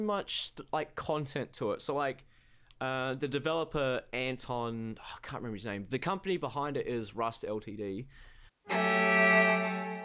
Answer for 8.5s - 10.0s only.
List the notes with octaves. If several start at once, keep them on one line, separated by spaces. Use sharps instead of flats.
F#3 A3 G4 G#5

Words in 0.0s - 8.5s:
much like content to it. So like uh, the developer Anton, I can't remember his name. The company behind it is Rust Ltd.